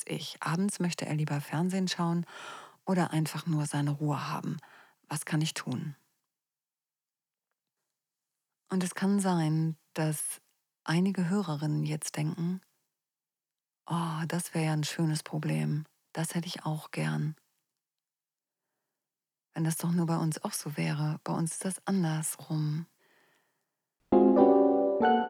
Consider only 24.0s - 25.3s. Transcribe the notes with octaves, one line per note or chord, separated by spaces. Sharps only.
G#3 C4 F4 F#4 G#4
C#4 F#4 G4 B4 D5
A#3 A4 F#5 F#6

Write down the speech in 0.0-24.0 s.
ich. Abends möchte er lieber Fernsehen schauen oder einfach nur seine Ruhe haben. Was kann ich tun? Und es kann sein, dass einige Hörerinnen jetzt denken, Oh, das wäre ja ein schönes Problem. Das hätte ich auch gern. Wenn das doch nur bei uns auch so wäre. Bei uns ist das andersrum.